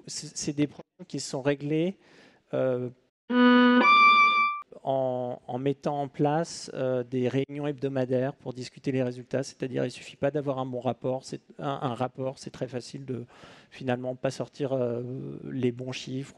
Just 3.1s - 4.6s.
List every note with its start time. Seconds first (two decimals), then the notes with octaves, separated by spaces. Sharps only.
3.33 B3
3.84 D6